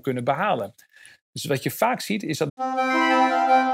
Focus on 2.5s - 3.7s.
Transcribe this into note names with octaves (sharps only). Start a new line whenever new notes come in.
C4
C4 G5
E4 C6
B5
C4 A5
G5
C4 F5
C4 G5